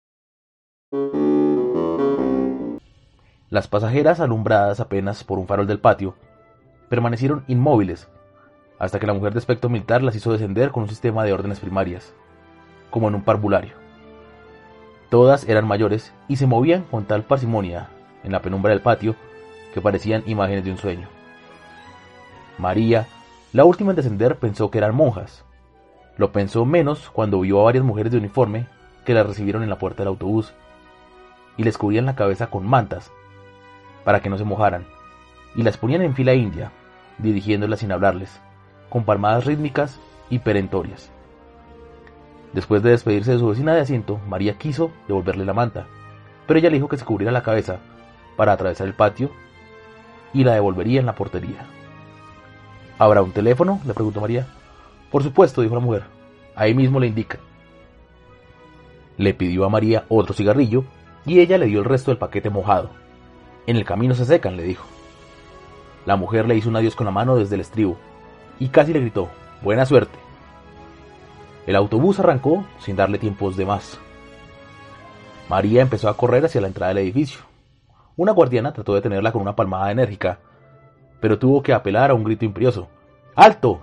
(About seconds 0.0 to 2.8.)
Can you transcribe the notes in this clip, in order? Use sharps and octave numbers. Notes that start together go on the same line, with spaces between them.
C#3
D2
B2
E2
C#3
C2
A#1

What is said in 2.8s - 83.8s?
Las pasajeras, alumbradas apenas por un farol del patio, permanecieron inmóviles hasta que la mujer de aspecto militar las hizo descender con un sistema de órdenes primarias como en un parvulario. Todas eran mayores y se movían con tal parsimonia en la penumbra del patio que parecían imágenes de un sueño. María, la última en descender, pensó que eran monjas. Lo pensó menos cuando vio a varias mujeres de uniforme que la recibieron en la puerta del autobús y les cubrían la cabeza con mantas para que no se mojaran y las ponían en fila india, dirigiéndolas sin hablarles, con palmadas rítmicas y perentorias. Después de despedirse de su vecina de asiento, María quiso devolverle la manta, pero ella le dijo que se cubriera la cabeza para atravesar el patio y la devolvería en la portería. ¿Habrá un teléfono? le preguntó María. Por supuesto, dijo la mujer. Ahí mismo le indica. Le pidió a María otro cigarrillo y ella le dio el resto del paquete mojado. En el camino se secan, le dijo. La mujer le hizo un adiós con la mano desde el estribo y casi le gritó, Buena suerte. El autobús arrancó sin darle tiempos de más. María empezó a correr hacia la entrada del edificio. Una guardiana trató de detenerla con una palmada enérgica, pero tuvo que apelar a un grito imperioso. ¡Alto!